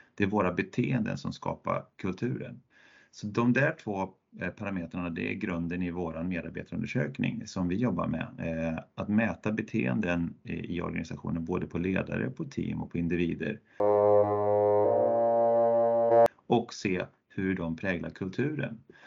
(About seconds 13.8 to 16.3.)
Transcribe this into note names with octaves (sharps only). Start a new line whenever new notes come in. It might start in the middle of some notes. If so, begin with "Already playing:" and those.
Already playing: G#2
G#2
A#2
A#2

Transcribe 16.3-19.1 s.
och se hur de präglar kulturen.